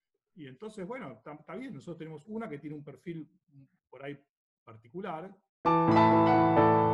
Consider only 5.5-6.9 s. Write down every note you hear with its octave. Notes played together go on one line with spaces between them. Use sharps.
E3 A5 D6
A2 B5
E5 A5
E3
F#5 B5
E3
A2 A4 D5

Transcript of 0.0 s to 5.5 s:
Y entonces, bueno, está bien, nosotros tenemos una que tiene un perfil por ahí particular,